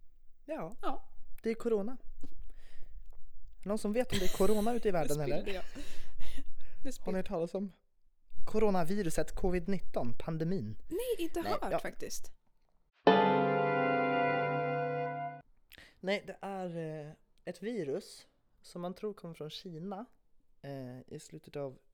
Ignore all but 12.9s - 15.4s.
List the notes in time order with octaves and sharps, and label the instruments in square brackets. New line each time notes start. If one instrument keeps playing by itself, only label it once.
[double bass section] D3 C4 [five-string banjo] G3 G#4 A4 [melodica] B4 [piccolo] F5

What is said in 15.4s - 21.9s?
Nej, det är eh, ett virus som man tror kommer från Kina eh, i slutet av